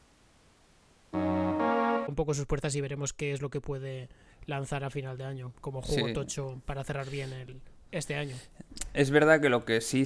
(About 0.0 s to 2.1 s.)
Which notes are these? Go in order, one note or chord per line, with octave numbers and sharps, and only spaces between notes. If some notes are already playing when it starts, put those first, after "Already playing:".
F#2 D#4
A#3 C#4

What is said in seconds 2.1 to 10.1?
un poco sus puertas y veremos qué es lo que puede lanzar a final de año como juego tocho para cerrar bien el, este año. Es verdad que lo que sí